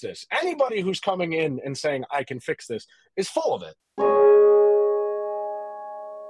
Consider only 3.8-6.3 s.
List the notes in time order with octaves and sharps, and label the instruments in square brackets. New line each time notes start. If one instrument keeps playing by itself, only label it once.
[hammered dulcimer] G#4 C#5 D#5